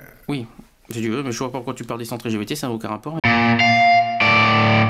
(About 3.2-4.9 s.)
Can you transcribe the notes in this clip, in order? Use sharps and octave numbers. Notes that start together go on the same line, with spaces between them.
A#2
F5
A2 D5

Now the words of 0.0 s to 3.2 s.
Oui. Si tu veux, mais je vois pas pourquoi tu parles des centres LGBT, ça n'a aucun rapport.